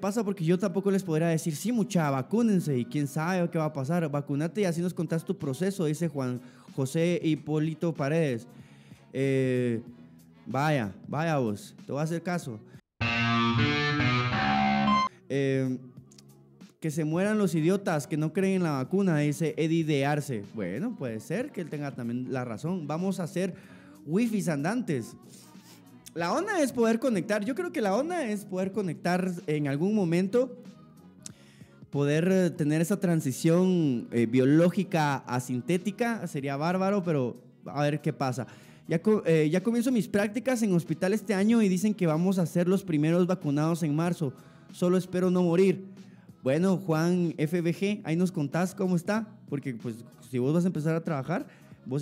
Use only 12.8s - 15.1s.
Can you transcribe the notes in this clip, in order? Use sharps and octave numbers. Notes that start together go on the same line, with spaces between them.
A#2
D3
B2
C#2
C6